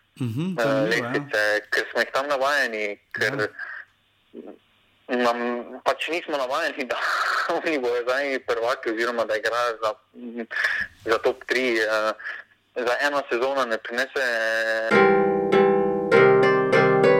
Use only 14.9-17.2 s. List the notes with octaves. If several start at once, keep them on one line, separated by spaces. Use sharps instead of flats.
G#2 E3 G3 A#4 C5
G#2 E3 G3
C3 D#3 G3 A#4 C5
C5 D5
C3 D#3 G3 C5 D5
B4 C#5